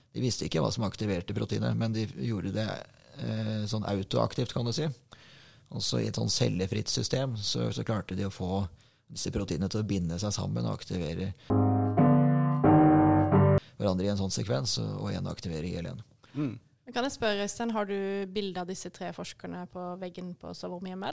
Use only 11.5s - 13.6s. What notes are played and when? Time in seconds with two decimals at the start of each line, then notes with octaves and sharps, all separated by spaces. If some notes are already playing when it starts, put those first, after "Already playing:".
Already playing: G#2 G3 C4 F4 G#4
11.97 D3 F3 B3 F4
12.64 G1 G2 D#3
13.32 G2 D3 G3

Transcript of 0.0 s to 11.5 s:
De visste ikke hva som aktiverte proteinet, men de gjorde det eh, sånn autoaktivt, kan du si. Og så i et sånn cellefritt system så, så klarte de å få disse proteinene til å binde seg sammen og aktivere